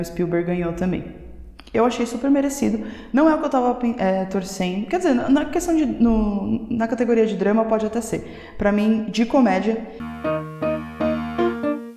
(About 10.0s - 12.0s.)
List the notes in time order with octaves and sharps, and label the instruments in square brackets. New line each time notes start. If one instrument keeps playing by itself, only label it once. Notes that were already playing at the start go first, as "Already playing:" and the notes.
Already playing: [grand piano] D#2
[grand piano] D#3 [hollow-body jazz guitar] D#4
[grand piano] D#2 [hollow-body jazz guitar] D#4
[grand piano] D#2 [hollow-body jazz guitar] D#4
[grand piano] A#3 [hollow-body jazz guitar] F4
[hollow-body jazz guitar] D4